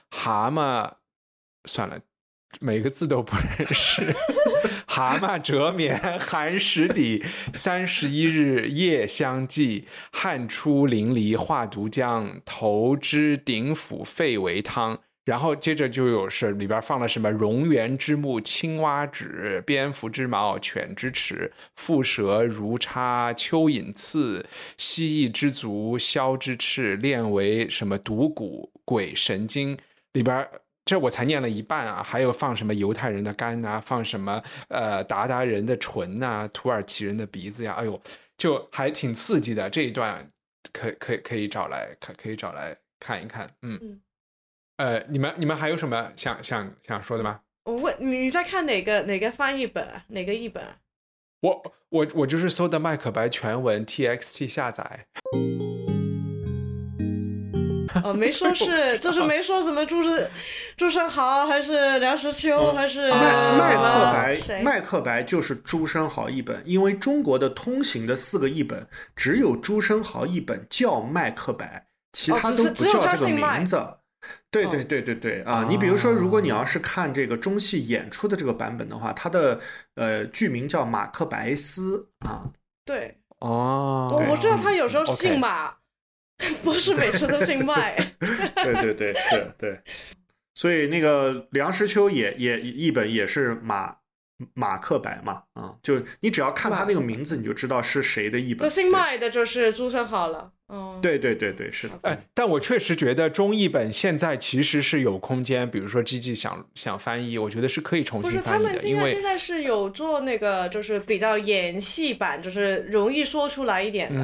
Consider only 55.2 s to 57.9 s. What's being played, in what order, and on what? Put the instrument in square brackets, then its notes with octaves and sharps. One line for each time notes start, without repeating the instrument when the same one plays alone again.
[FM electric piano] C5
A#2 F3 C4 D#4 G4 A#4
G#4
G#2 D#3 G3 C#4 G#4
F2 C3 G3
G2 G3 A#3 D#4
F2 C#3 F3 A#3 G4
G4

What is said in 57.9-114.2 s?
哦，没说 是，就是没说什么朱生朱生豪还是梁实秋还是麦麦克白麦克白就是朱生豪译本，因为中国的通行的四个译本只有朱生豪译本叫麦克白，其他都不哦只是只有叫这个他姓麦名字。对对对对对啊！你比如说，如果你要是看这个中戏演出的这个版本的话，它的呃剧名叫马克白斯啊，对，哦我我知道他有时候姓马，不是每次都姓麦。对对对，是，对。所以那个梁实秋也也一本也是马马克白嘛，啊，就你只要看他那个名字，你就知道是谁的译本。这姓麦的就是朱生豪了。嗯，对对对对，是的。哎，但我确实觉得中译本现在其实是有空间，比如说 G G 想想翻译，我觉得是可以重不是他新翻译的，因为现在现在是有做那个，就是比较演戏版，就是容易说出来一点的。